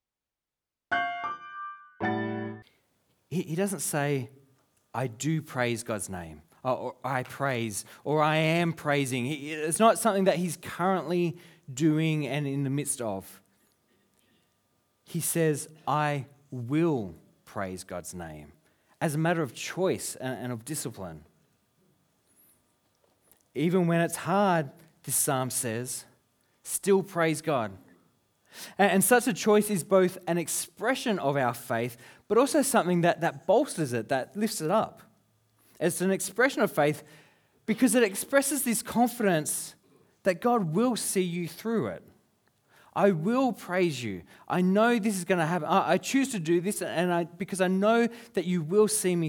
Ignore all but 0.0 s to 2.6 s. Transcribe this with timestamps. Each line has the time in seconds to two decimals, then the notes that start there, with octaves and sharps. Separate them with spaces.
0.92 F5 C#6 F#6 G6
1.24 D6
2.01 A2 G3 F#5 A6